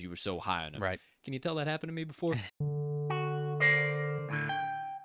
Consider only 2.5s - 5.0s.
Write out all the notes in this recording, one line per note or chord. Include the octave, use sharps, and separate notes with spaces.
D3
F#4
A#4 C5 D5
D2 A2 D3
G5